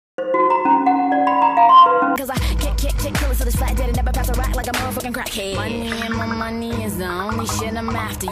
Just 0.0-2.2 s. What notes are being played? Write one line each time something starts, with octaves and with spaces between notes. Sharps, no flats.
C5
F#4
A#5
C#4
F#5
D5
B5
A#5
F5
C6
B4
C#4